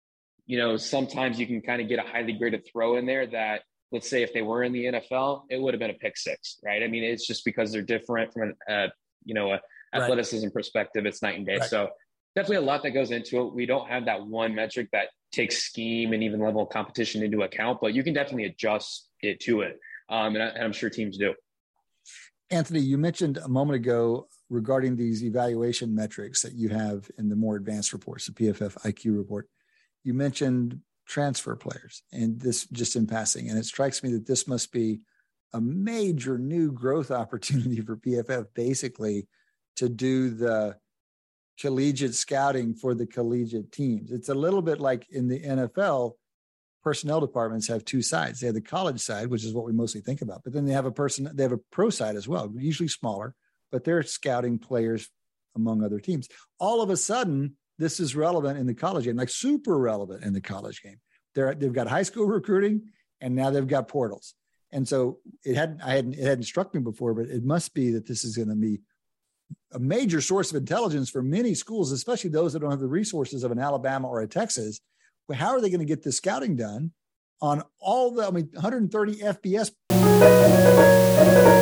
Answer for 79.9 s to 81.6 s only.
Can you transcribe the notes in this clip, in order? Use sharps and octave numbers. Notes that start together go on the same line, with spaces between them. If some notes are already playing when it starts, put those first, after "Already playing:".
Already playing: A#2 F#3
G#4
B4 D#5
A#2 F#3 D#5
C#5
B4
A#4 C#5
A#2 F#3 D#5
C#5
B4
A#4 C#5